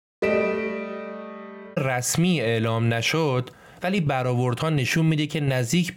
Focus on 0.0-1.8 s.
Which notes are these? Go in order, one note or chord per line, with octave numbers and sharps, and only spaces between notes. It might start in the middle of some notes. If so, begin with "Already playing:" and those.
G3 A3 D#5 B6 D7 E7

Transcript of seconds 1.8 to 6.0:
رسمی اعلام نشد ولی برآوردها نشون میده که نزدیک